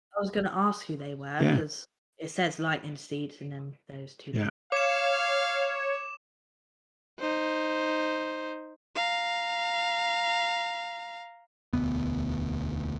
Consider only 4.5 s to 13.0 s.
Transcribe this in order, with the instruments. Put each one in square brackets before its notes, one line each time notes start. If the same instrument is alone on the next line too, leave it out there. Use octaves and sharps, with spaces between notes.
[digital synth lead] C#5 [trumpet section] F5 [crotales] D6 E7
[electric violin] D#4 C5
F5 A#5
[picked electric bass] E1 D2 G2 B3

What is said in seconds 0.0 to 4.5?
I was going to ask who they were because it says Lightning Seeds and then those two yeah.